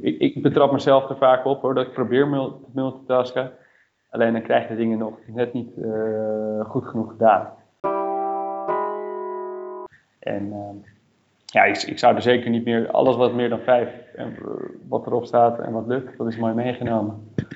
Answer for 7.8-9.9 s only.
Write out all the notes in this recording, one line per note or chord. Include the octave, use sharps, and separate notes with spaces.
G3 E4 G5
G#3 F#4 B5